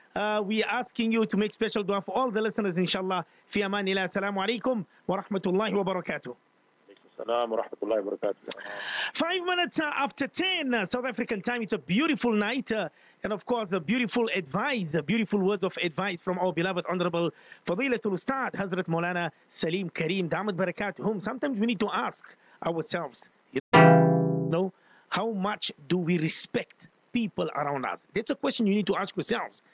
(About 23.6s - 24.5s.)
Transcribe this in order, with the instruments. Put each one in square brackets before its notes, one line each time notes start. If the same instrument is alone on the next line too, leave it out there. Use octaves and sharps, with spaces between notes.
[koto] C#3 E3 G3 F4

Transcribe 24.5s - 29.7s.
know, how much do we respect people around us? That's a question you need to ask yourselves,